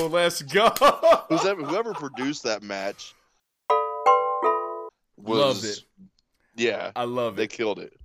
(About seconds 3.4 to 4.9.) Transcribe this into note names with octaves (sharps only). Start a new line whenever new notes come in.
A4 D5 F5 B5
B4 D5 G5 C6
F4 A4 E5 B5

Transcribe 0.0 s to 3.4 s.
Let's go. Whoever, whoever produced that match